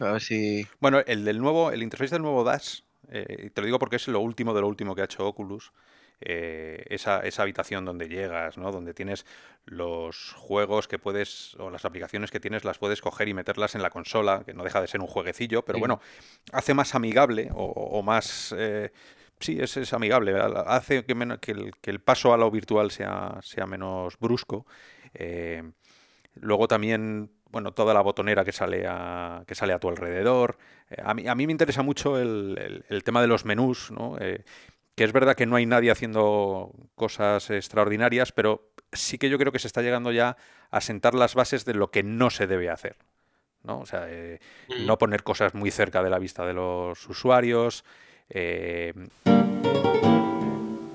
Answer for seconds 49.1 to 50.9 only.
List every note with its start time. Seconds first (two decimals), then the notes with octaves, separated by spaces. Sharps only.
49.26 D3 G3 A#3 D4
49.64 C#3 A#4
49.75 C#5
49.84 G4 A#4
49.94 A4
50.02 E3 G3 A#3 C#4 E4 G4
50.41 D2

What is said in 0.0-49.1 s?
a ver si. Bueno, el del nuevo, el interface del nuevo Dash, eh, te lo digo porque es lo último de lo último que ha hecho Oculus. Eh, esa, esa, habitación donde llegas, ¿no? donde tienes los juegos que puedes, o las aplicaciones que tienes, las puedes coger y meterlas en la consola, que no deja de ser un jueguecillo, pero bueno, hace más amigable o, más... Eh, sí, es, amigable, hace que, el, que, el, paso a lo virtual sea, sea menos brusco. Eh, luego también bueno, toda la botonera que sale a, que sale a tu alrededor. a, mí, a mí me interesa mucho el, el, tema de los menús, ¿no? que es verdad que no hay nadie haciendo cosas extraordinarias, pero sí que yo creo que se está llegando ya a sentar las bases de lo que no se debe hacer. ¿no? O sea, eh, mm. no poner cosas muy cerca de la vista de los usuarios, eh,